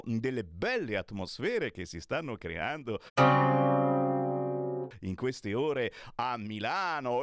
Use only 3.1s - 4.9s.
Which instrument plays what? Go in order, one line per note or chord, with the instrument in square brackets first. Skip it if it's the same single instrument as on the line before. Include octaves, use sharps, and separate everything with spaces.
[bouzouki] C#3 F#3 G3 C4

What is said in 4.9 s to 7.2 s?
in queste ore a Milano.